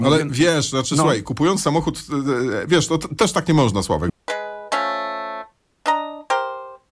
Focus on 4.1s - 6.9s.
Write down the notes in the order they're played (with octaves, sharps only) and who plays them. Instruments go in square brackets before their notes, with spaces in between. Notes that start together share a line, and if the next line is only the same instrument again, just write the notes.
[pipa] G#3 B4
F3 A3 C#4 C#5
D4 D#5 A#5
G4 A#4 C5